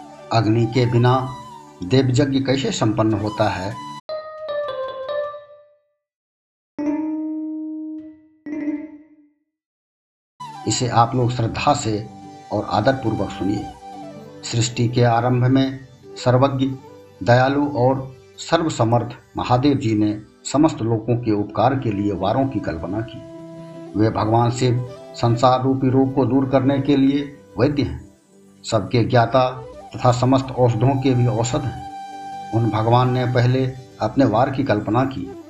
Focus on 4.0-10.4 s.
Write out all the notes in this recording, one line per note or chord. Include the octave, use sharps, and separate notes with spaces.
D#5
D5
C5
C5
D5
D4
D#4
D4
D#4
D4
D#4